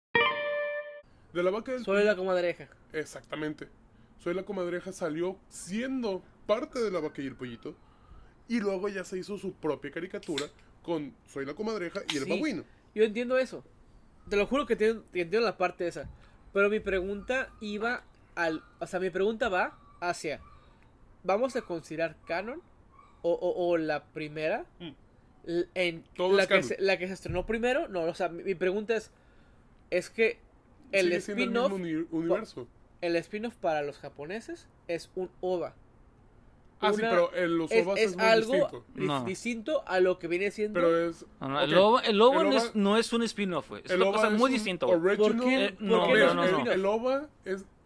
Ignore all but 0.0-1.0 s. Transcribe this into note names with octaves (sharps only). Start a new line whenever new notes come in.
A#4
D5
C6
D5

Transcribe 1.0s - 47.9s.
De La Vaca y el Soy la comadreja. Exactamente. Soy la comadreja salió siendo parte de la vaca y el pollito. Y luego ya se hizo su propia caricatura con Soy la comadreja y el Sí. babuino. Yo entiendo eso. Te lo juro que entiendo, que entiendo la parte esa. Pero mi pregunta iba al. O sea, mi pregunta va hacia. ¿Vamos a considerar canon? O, o- o la primera. Mm. En Todo la, es que canon. se, la que se estrenó primero. No, o sea, mi, mi pregunta es. Es que el spin-off. universo. El spin-off para los japoneses es un OVA. Ah, sí, pero en los Es, OVAs es es, muy algo distinto. dis- No. distinto a lo que viene siendo. Pero es. No, no, ok, El OVA es, no es un spin-off, güey. Es una cosa es muy distinta, ¿Por qué? Eh, ¿Por no, no no, es el OVA es,